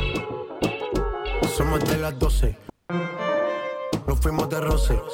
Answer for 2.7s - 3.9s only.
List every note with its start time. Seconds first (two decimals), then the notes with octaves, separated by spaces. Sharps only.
2.90 F3 C5
3.19 A3 D5
3.28 D#4
3.37 F4
3.47 C5